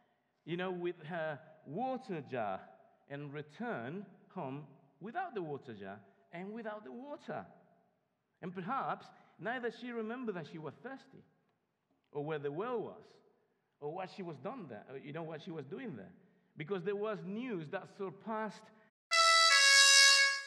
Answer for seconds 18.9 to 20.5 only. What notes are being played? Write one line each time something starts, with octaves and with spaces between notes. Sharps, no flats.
E5
C#5